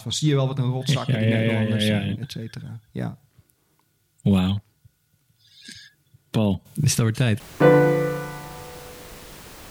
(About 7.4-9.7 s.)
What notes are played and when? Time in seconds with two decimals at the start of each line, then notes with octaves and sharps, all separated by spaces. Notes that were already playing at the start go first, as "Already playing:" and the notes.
7.60 D3 F3 B4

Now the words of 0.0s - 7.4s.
Van zie je wel wat een rotzakken Ja, die ja, ja, Nederlanders ja, ja, zijn, ja. et cetera. Ja. Wauw. Paul, Is het alweer tijd?